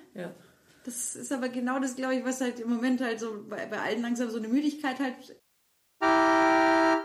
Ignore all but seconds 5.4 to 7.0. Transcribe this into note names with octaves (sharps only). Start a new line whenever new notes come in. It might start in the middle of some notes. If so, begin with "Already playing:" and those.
E4 G4 G5 A#5 D6 F6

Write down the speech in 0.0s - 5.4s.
ja. Das ist aber genau das, glaube ich, was halt im Moment halt so bei, bei allen langsam so eine Müdigkeit halt